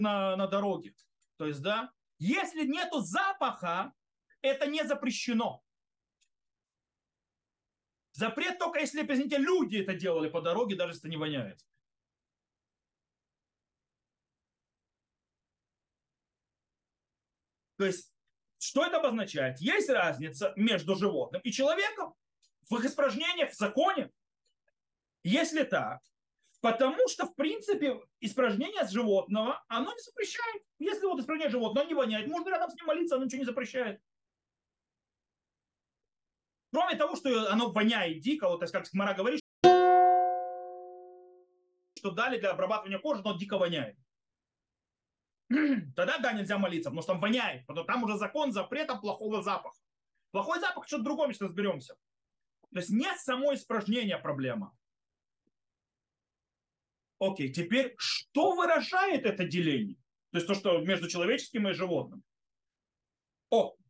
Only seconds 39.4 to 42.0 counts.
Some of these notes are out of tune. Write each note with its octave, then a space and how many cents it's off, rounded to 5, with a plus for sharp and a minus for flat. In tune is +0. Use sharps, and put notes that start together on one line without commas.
F#4 -35 C5 +0